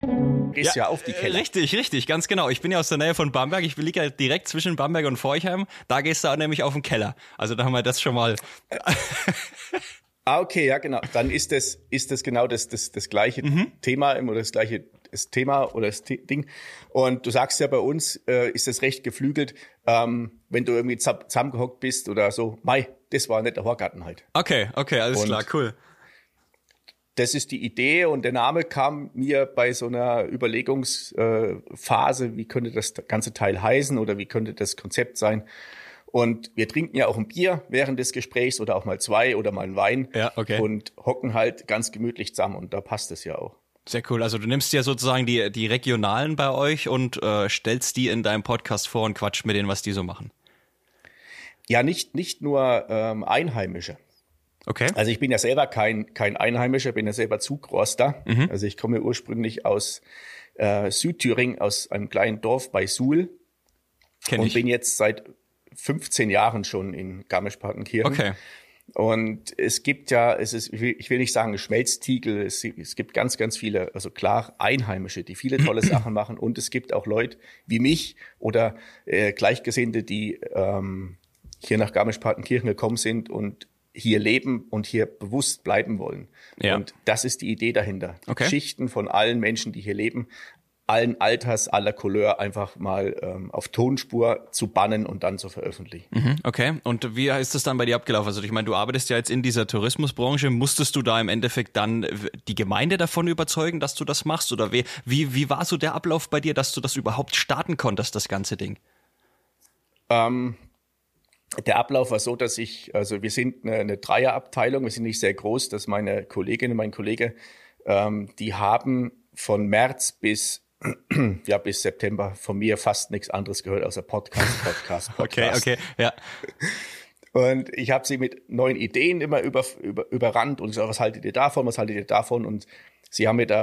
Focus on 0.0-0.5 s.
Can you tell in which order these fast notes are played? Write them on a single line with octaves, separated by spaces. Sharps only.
C#4 B3 G#3 C#3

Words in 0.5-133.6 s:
gehst du ja, ja auf die Keller. Richtig, richtig, ganz genau. Ich bin ja aus der Nähe von Bamberg. Ich liege ja direkt zwischen Bamberg und Forchheim. Da gehst du auch nämlich auf den Keller. Also da haben wir das schon mal. Ah, okay, ja, genau. Dann ist das, ist das genau das, das, das gleiche mhm. Thema oder das gleiche das Thema oder das Ding. Und du sagst ja bei uns, äh, ist das recht geflügelt, ähm, wenn du irgendwie zusammengehockt bist oder so, Mai, das war nicht der Horgarten halt. Okay, okay, alles und klar, cool. Das ist die Idee und der Name kam mir bei so einer Überlegungsphase, äh, wie könnte das ganze Teil heißen oder wie könnte das Konzept sein. Und wir trinken ja auch ein Bier während des Gesprächs oder auch mal zwei oder mal ein Wein. Ja, okay. Und hocken halt ganz gemütlich zusammen und da passt es ja auch. Sehr cool. Also du nimmst ja sozusagen die, die Regionalen bei euch und äh, stellst die in deinem Podcast vor und quatsch mit denen, was die so machen. Ja, nicht, nicht nur ähm, Einheimische. Okay. Also ich bin ja selber kein, kein Einheimischer, bin ja selber Zugroster. Mhm. Also ich komme ursprünglich aus äh, Südthüringen, aus einem kleinen Dorf bei Suhl. Kenn und ich. bin jetzt seit 15 Jahren schon in Garmisch-Partenkirchen. Okay. Und es gibt ja, es ist, ich will, ich will nicht sagen Schmelztiegel, es, es, gibt ganz, ganz viele, also klar Einheimische, die viele tolle Sachen machen. Und es gibt auch Leute wie mich oder äh, Gleichgesinnte, die ähm, hier nach Garmisch-Partenkirchen gekommen sind und hier leben und hier bewusst bleiben wollen. Ja. Und das ist die Idee dahinter. Okay. Geschichten von allen Menschen, die hier leben, allen Alters, aller Couleur einfach mal ähm, auf Tonspur zu bannen und dann zu veröffentlichen. Mhm, okay. Und wie ist das dann bei dir abgelaufen? Also ich meine, du arbeitest ja jetzt in dieser Tourismusbranche. Musstest du da im Endeffekt dann die Gemeinde davon überzeugen, dass du das machst? Oder wie, wie, wie war so der Ablauf bei dir, dass du das überhaupt starten konntest, das ganze Ding? Ähm, der Ablauf war so, dass ich, also wir sind eine, eine Dreierabteilung, wir sind nicht sehr groß, dass meine Kollegin und mein Kollege, ähm, die haben von März bis ja, bis September von mir fast nichts anderes gehört außer Podcast, Podcast, Podcast. okay, okay, ja. Und ich habe sie mit neuen Ideen immer über, über, überrannt und so, was haltet ihr davon, was haltet ihr davon? Und sie haben mir da